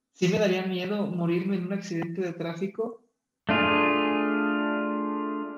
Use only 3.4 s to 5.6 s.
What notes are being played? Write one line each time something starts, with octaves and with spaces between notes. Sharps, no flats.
A3 D4 F4 G#4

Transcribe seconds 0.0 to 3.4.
sí me daría miedo morirme en un accidente de tráfico